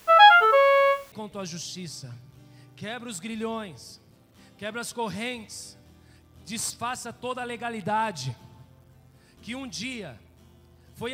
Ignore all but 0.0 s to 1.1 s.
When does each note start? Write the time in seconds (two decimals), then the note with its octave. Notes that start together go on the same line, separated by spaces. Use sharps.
0.08 E5
0.19 G#5
0.30 F5
0.41 A4
0.52 C#5